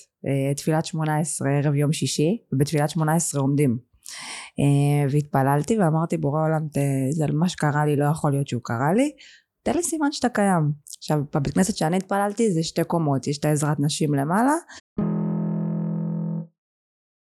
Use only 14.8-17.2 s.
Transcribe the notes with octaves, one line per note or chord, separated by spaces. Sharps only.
E3 G#3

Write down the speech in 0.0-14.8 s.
אה, תפילת שמונה עשרה ערב יום שישי ובתפילת שמונה עשרה עומדים. אה, והתפללתי ואמרתי בורא עולם זה מה שקרה לי לא יכול להיות שהוא קרה לי. תן לי סימן שאתה קיים. עכשיו בבית כנסת שאני התפללתי זה שתי קומות יש את העזרת נשים למעלה